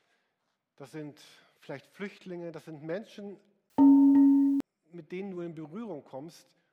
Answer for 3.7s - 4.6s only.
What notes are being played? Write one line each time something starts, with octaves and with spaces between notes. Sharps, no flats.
C#4
C#4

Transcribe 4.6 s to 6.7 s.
mit denen du in Berührung kommst.